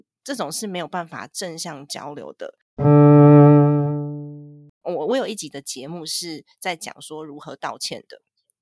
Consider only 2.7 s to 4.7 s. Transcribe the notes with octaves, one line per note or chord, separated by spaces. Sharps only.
D3